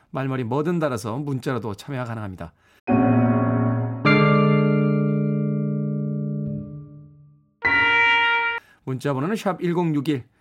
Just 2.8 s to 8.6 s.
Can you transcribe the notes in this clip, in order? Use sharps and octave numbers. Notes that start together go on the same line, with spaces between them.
A#1 E2 C4 C#4 F#4 D#7
D3 G#3 D5 D6 F6 C7
A#4 B6